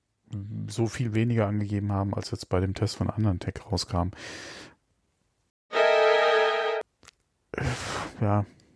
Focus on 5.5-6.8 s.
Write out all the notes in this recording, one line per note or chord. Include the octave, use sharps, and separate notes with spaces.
A4 A#4 D#5 E5 G5 G#5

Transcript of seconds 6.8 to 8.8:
ja,